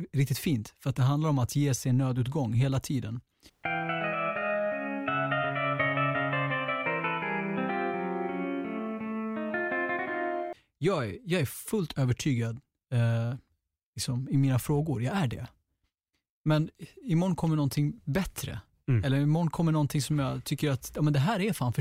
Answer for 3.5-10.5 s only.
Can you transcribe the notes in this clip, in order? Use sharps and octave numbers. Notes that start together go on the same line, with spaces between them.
E3 F5 G5
E5 F#5
G#3 D#5
D5 E5
G#3 D#5 F5
C#4
C#3 E5 F#5
D#5 F5
C#3
D5 E5
C#3 C#5 D#5
D5 E5
C#3 D#5 F5
C5 D5
C4 C5 D5
D5 E5
E3 A#4 C5
A4 B4
G3 G#4 A#4
C4
F4 G4
F#3
C#4
A3
A3
D#4
F4
C4 F4
F4
F#4
D#4 F4